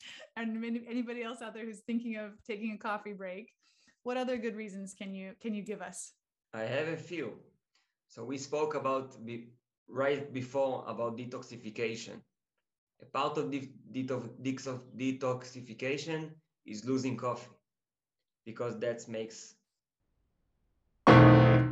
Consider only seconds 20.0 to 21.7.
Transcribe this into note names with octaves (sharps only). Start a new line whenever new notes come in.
B1 E2 D#3 A3 C4 C#6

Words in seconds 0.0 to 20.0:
and anybody else out there who's thinking of taking a coffee break what other good reasons can you can you give us? I have a few. So we spoke about be, right before about detoxification. A part of the detoxification is losing coffee because that makes